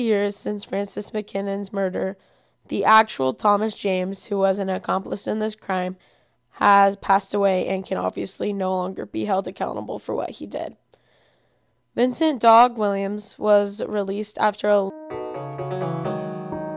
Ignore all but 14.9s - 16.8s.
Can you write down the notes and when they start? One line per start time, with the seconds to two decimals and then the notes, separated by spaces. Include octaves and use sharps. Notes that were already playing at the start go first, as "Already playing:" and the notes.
Already playing: D#4
15.10 B2 A4
15.35 C#3
15.59 C#3 F#4
15.71 F#3
15.81 C#3 E3
16.04 D#3 F#3 G#3
16.52 D#4